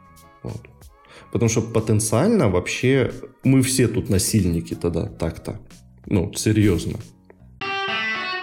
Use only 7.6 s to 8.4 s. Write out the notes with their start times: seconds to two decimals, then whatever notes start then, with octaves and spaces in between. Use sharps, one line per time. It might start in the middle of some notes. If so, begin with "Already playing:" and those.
7.62 G4
7.88 A3
8.15 F#4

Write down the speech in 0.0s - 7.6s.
Вот. Потому что потенциально вообще мы все тут насильники тогда так-то. Ну, серьезно.